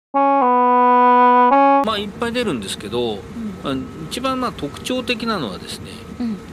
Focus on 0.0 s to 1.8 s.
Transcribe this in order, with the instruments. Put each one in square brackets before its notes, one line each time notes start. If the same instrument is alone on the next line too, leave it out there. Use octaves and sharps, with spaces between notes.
[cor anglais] C#4
B3
C#4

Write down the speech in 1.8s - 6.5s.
まあいっぱい出るんですけど、うん。あ一番まあ特徴的なのはですねうん。